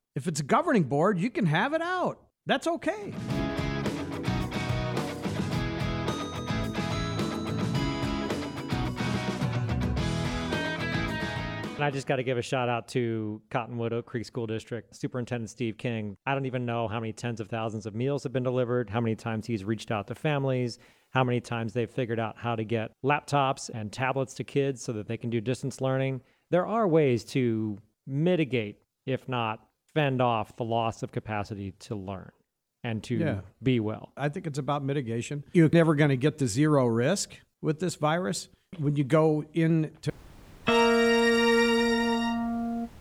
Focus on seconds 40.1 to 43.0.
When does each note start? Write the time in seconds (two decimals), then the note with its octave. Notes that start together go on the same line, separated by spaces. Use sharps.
40.68 A#3 A#4 E5 A#5 A#6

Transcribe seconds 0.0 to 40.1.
If it's a governing board, you can have it out. That's okay. And I just got to give a shout out to Cottonwood Oak Creek School District Superintendent Steve King. I don't even know how many tens of thousands of meals have been delivered, how many times he's reached out to families, how many times they've figured out how to get laptops and tablets to kids so that they can do distance learning. There are ways to mitigate, if not fend off, the loss of capacity to learn and to Yeah. be well. I think it's about mitigation. You're never going to get to zero risk with this virus. When you go in